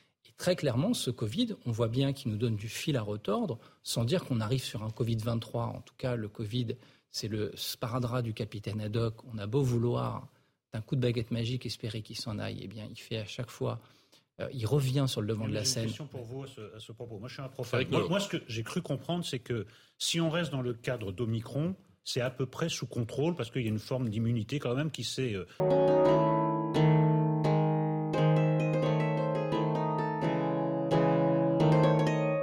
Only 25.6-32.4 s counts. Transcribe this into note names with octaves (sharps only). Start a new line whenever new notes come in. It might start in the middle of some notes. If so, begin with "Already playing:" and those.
Already playing: D#3 F#3 A3 D#4 F#4
C#4
D#4
D#3 A3 E4
D#3 A3
D#3 G#3
D#3 G#3 C5
E5
D#5
C5
D#3 A3 C#5
E5
C5
G#4
D#3 A3 E4
D#4
A4
C#3 E3 G#3
C#3 E3 G#3
D#3 A3
C5
C#5
C#5
D#5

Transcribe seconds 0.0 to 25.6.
Et très clairement, ce Covid, on voit bien qu'il nous donne du fil à retordre, sans dire qu'on arrive sur un Covid-23. En tout cas, le Covid, c'est le sparadrap du capitaine Haddock. On a beau vouloir, d'un coup de baguette magique, espérer qu'il s'en aille. Eh bien, il fait à chaque fois, euh, il revient sur le devant de la J'ai une scène. question pour vous à ce, à ce propos. Moi, je suis un. Avec Moi, ce que j'ai cru comprendre, c'est que si on reste dans le cadre d'Omicron, c'est à peu près sous contrôle parce qu'il y a une forme d'immunité quand même qui s'est euh,